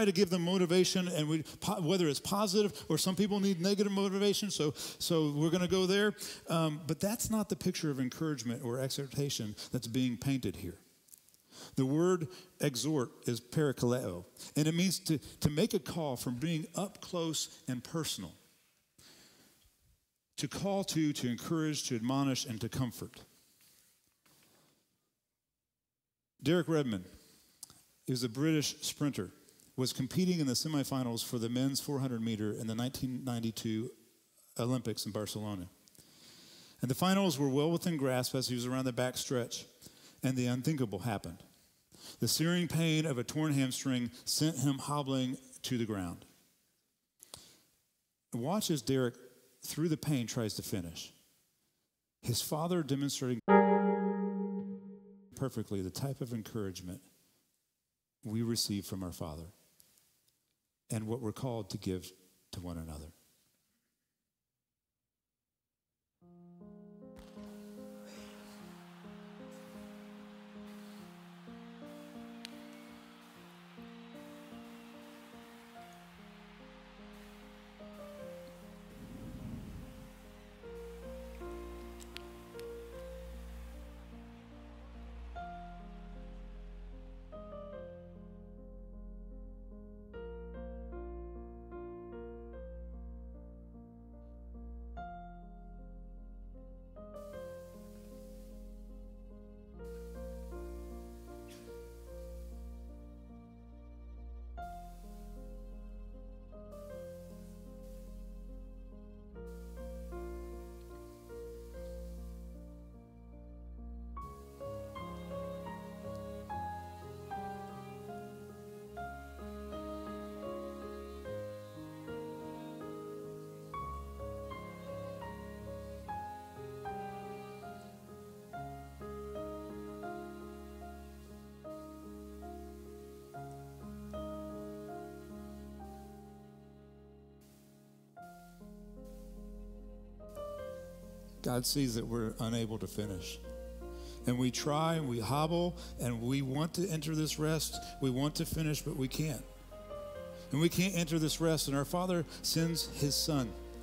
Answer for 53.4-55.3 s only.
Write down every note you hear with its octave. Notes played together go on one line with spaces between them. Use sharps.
G3 G#4 A#4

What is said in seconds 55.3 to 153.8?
perfectly the type of encouragement we receive from our Father and what we're called to give to one another. God sees that we're unable to finish. And we try and we hobble and we want to enter this rest. We want to finish, but we can't. And we can't enter this rest. And our Father sends His Son,